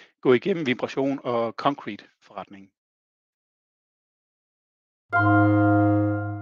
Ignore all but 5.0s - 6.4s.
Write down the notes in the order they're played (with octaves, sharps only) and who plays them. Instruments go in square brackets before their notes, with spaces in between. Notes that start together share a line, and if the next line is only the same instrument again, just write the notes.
[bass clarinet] G#2 [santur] F5 C6